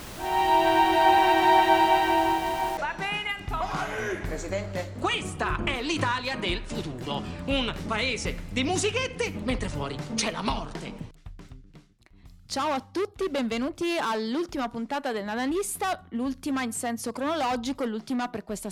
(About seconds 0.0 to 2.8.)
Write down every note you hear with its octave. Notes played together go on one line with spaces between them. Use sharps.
E4 F#4 G5 A#5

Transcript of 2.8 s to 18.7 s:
Va bene Antonio. Presidente. Questa è l'Italia del futuro. Un paese di musichette, mentre fuori c'è la morte. Ciao a tutti, benvenuti all'ultima puntata del Nadanista, l'ultima in senso cronologico, l'ultima per questa